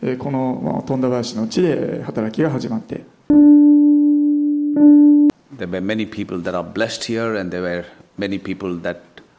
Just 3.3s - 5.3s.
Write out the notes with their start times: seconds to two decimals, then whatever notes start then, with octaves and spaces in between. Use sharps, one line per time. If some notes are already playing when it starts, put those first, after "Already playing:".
Already playing: D4
4.76 D4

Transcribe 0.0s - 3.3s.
えーこのまあ富田林の地でえー働きが始まって